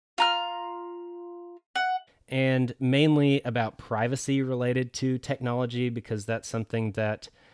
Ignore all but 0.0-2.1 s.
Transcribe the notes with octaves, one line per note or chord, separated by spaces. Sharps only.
F4 A#5 F6
F#5